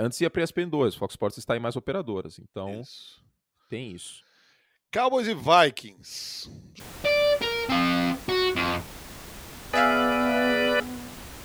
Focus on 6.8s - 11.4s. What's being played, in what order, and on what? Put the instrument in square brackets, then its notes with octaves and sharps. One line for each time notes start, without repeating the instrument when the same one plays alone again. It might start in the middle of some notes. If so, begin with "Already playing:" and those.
[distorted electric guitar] D5
A#4
C4 F5
F#4
F2
[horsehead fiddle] B3 [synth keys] G#4 E5 F5 [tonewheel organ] B4 D5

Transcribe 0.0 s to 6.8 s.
Antes ia para ESPN 2, o Fox Sports está em mais operadoras, então isso. tem isso. Cowboys e Vikings. O